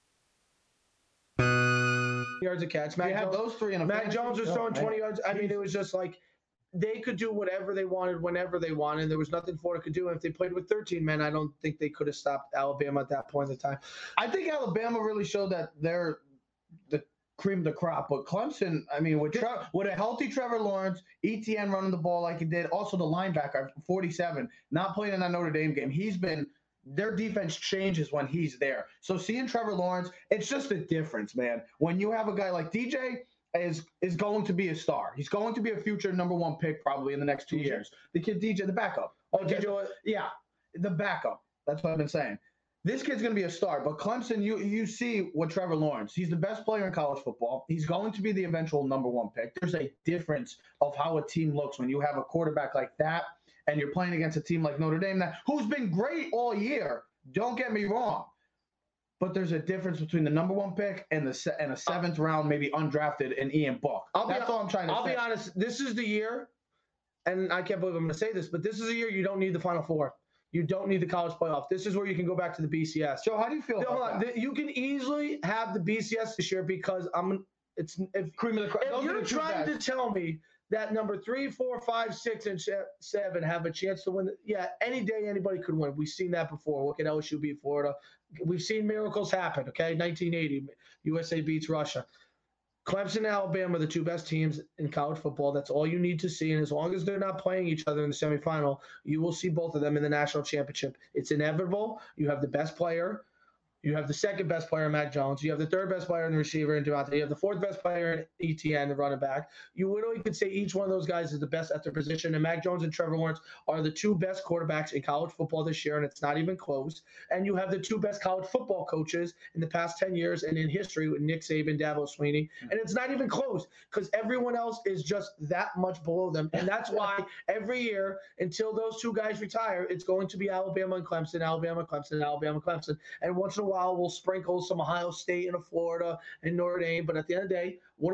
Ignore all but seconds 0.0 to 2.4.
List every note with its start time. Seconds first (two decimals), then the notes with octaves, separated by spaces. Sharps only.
1.39 B2 D#6 F#6